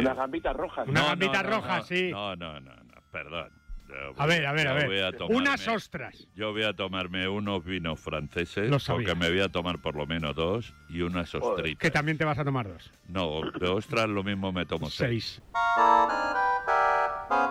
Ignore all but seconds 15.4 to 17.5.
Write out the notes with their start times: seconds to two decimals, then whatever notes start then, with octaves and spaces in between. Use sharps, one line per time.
15.55 F5 A#5 C#6
15.77 A#3 E4 A4 D5 A5 A#5
16.09 C4 D4 D#4 G#5 F6 F#6
16.34 B4 G5
16.67 G4 A#4 D5 E5 F#5 G#5
17.30 B3 C#4 G#4 C5 F5